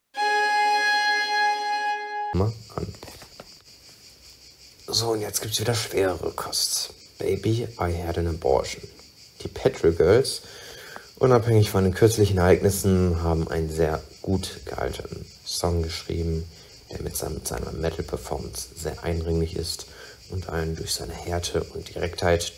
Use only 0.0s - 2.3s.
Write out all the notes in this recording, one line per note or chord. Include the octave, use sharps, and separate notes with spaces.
G#4 G#5